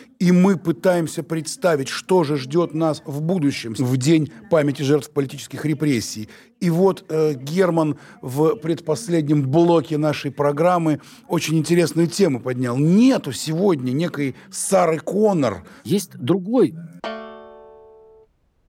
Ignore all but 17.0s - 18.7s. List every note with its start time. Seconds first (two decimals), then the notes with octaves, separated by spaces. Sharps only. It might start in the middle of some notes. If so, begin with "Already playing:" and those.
17.04 A3 F#4 A4 D5 F5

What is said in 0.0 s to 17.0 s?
И мы пытаемся представить, что же ждет нас в будущем, в день памяти жертв политических репрессий. И вот э, Герман в предпоследнем блоке нашей программы очень интересную тему поднял. Нету сегодня некой Сары Коннор. Есть другой